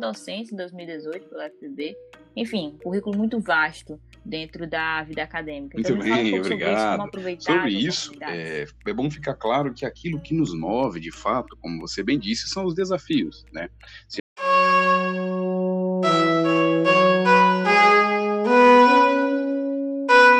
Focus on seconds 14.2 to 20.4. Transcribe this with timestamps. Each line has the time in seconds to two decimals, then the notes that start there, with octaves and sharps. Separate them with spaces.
14.41 F#3 C#5
16.04 E3 E5
16.45 C#5
16.85 F#3 C#5
17.26 B4
17.66 G#3 G#4
18.47 B3 B4
18.87 C#4
19.29 C#4
20.09 B3 B4